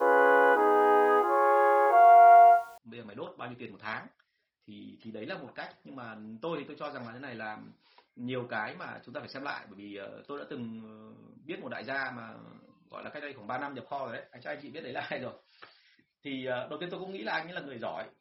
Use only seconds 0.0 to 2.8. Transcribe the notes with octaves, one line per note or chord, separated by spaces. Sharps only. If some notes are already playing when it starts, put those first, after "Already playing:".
Already playing: C#4 F4 G#4 B4
B3 D#4 G#4
F4 G#4 C#5
F#4 A#4 F5